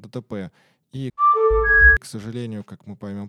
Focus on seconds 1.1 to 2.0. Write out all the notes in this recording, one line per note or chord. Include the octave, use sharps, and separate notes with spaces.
D6
A4
G#1
G#6
B1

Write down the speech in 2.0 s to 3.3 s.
к сожалению, как мы поймем